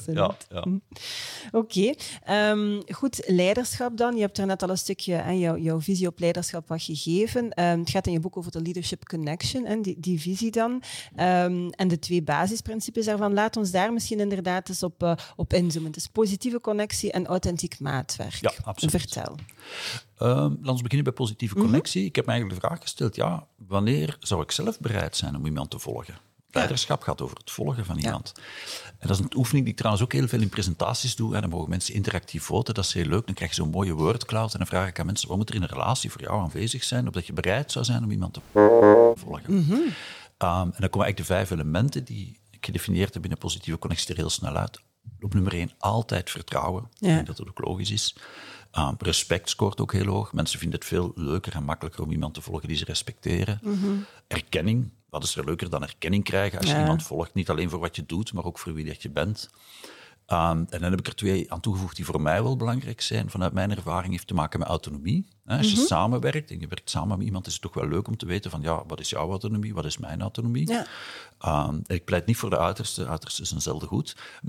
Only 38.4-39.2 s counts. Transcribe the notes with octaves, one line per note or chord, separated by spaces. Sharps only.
G#2
A#2
G#2
A#2